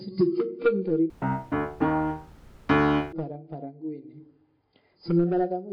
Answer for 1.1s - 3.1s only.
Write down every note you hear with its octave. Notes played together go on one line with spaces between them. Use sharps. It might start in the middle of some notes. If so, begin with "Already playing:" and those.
C2 C3
D2 D3
D#2 D#3
D2 D3